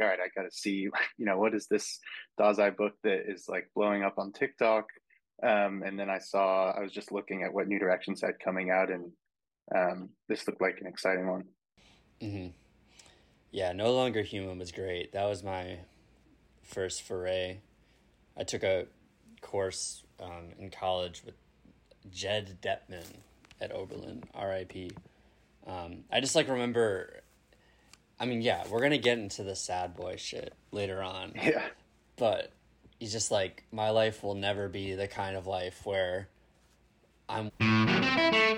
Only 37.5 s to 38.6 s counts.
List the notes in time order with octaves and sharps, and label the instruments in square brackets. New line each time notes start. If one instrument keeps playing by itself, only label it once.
[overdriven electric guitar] A2
D#2 F#3
C4
E4
A3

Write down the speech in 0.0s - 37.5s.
all right, I got to see, you know, what is this Dazai book that is like blowing up on TikTok? Um, and then I saw, I was just looking at what New Directions had coming out, and um, this looked like an exciting one. Mm-hmm. Yeah, No Longer Human was great. That was my first foray. I took a course um, in college with Jed Deppman at Oberlin, RIP. Um, I just like remember. I mean, yeah, we're gonna get into the sad boy shit later on. Yeah. But he's just like, my life will never be the kind of life where I'm